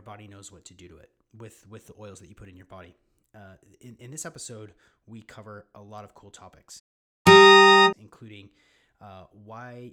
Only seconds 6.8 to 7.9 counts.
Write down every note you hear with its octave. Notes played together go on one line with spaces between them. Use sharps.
G3 A#5 D#6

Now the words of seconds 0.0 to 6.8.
body knows what to do to it with, with the oils that you put in your body. Uh, in, in this episode, we cover a lot of cool topics,